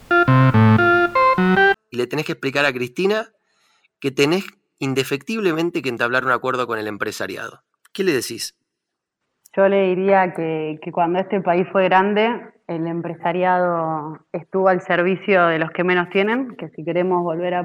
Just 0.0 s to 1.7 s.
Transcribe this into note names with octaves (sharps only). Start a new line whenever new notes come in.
F4
C3
A2
F4
C5
F#3
G4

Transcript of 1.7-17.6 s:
y le tenés que explicar a Cristina que tenés indefectiblemente que entablar un acuerdo con el empresariado. ¿Qué le decís? Yo le diría que, cuando este país fue grande, el empresariado estuvo al servicio de los que menos tienen, que si queremos volver a